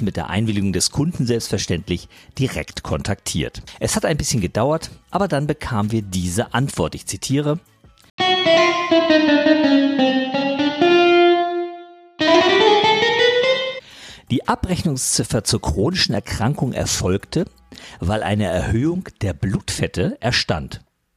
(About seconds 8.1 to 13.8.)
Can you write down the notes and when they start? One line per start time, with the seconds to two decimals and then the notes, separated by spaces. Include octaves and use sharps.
8.20 F#4
8.46 E4
8.57 F4
8.91 E4
9.10 D#4
9.28 D4
9.46 D#4
9.64 C#4
9.99 C4
10.34 C#4
10.59 D4
10.81 F4
12.21 D#4
12.27 E4
12.34 F4
12.41 F#4
12.49 G4
12.60 A4
12.67 G#4
12.84 A4
13.02 A#4
13.19 B4
13.44 C5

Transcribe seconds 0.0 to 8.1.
mit der Einwilligung des Kunden selbstverständlich direkt kontaktiert. Es hat ein bisschen gedauert, aber dann bekamen wir diese Antwort. Ich zitiere.